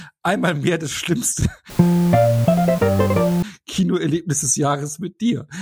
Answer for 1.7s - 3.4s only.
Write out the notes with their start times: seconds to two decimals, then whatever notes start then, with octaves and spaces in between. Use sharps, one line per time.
1.79 F3
2.13 A#2 D5 F5
2.47 F3 E5
2.57 F5
2.68 C5 E5
2.82 G2 A#4 D5
2.99 A4 C5
3.10 C5
3.16 F3 A#4 D5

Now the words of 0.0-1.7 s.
einmal mehr das schlimmste